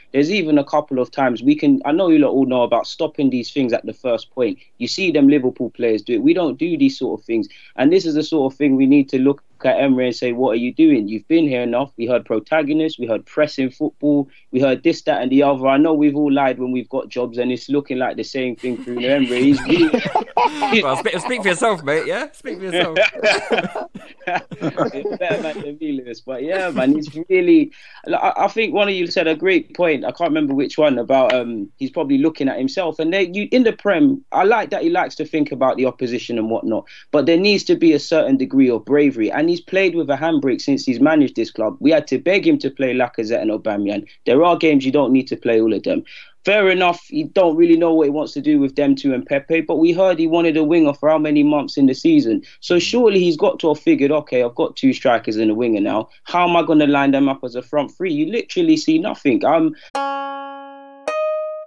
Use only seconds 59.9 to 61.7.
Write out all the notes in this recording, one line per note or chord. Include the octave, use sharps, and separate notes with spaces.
C#4
D#5